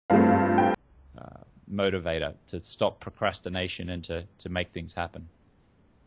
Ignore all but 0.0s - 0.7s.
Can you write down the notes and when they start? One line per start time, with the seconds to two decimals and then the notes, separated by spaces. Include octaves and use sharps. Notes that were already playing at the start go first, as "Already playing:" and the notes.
0.10 G2 F3 A3 C4 F5
0.58 G5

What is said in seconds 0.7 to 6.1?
uh, motivator to stop procrastination and to, to make things happen.